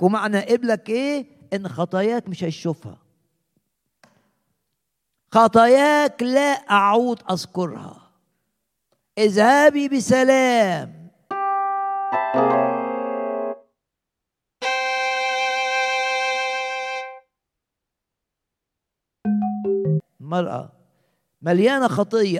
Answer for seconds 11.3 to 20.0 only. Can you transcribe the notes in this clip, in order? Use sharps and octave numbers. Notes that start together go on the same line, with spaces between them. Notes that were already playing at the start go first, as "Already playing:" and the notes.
G4
C5 E5 A5 B5
C3 A#3 G#4
C5 C#5
C5 G5
G#3
F#5
G4
D#3